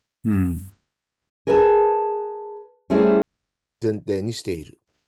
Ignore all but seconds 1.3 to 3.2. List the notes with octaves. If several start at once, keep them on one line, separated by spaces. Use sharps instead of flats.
G#4 A#4 B4 G#5 A5
G3 A3 C4 C#4 E4 G#4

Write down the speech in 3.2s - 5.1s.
前提にしている。